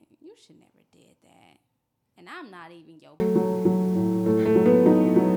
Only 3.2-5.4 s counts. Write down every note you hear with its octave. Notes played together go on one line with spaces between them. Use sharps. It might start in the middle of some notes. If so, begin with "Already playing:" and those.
Already playing: F#3 A3
F#3
F#3
A2
A2 A3
A3
F#3
B3
F#3 D#4
F#3